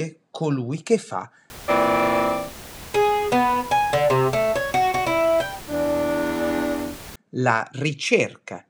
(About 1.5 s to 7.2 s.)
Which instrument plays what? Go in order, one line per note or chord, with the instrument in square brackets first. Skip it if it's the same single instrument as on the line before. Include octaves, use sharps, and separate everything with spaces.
[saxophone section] A#2 E3 C4 D5
[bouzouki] G#4
B3
G#5
D3
C3
A3
C#5
F#4
F#4
E4
G5
[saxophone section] E2 D4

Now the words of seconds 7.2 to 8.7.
la ricerca,